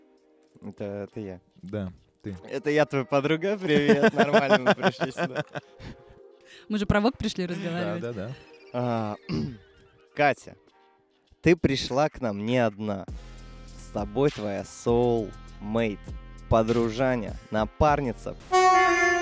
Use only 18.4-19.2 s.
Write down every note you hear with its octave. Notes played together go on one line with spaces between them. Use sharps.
F#4
F4
F4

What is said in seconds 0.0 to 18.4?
Это, это я. Да. Это я твоя подруга, привет, нормально мы пришли сюда. Мы же про ВОК пришли Да, разговаривать. да, да. А, Катя, ты пришла к нам не одна. С тобой твоя soulmate, подружаня, напарница